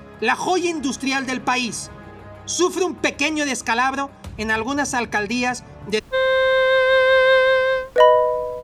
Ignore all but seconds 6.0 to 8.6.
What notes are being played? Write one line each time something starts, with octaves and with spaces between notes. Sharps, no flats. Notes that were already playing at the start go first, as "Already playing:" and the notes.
C5
B4 D#5 B5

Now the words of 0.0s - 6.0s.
la joya industrial del país. Sufre un pequeño descalabro en algunas alcaldías de